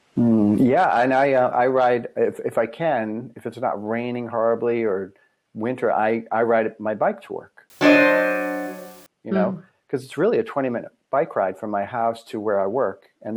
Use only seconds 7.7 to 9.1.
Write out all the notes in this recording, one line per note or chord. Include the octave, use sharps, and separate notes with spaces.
F#3 D4 C5 D#5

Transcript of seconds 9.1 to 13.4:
You know, because mm. it's really a twenty minute bike ride from my house to where I work, and